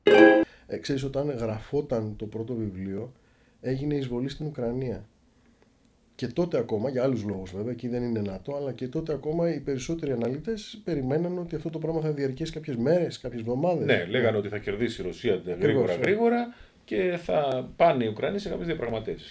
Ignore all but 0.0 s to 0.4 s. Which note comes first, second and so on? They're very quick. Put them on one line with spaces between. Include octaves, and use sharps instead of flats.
G#4 C5 G5 E4